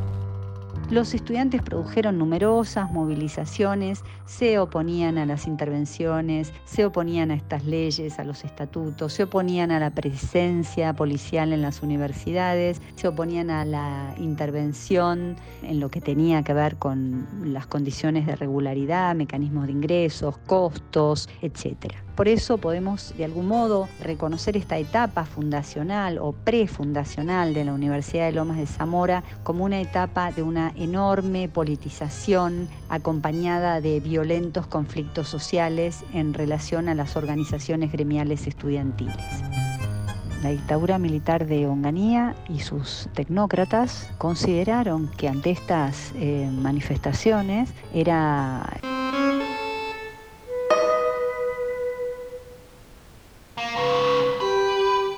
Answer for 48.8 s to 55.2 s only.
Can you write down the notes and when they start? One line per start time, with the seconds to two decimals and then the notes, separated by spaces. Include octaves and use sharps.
48.83 C4
49.13 C#4
49.40 A4
50.47 B4
50.70 D#5
53.58 A#3
53.76 G#2 C#3 B4
54.40 G4 B4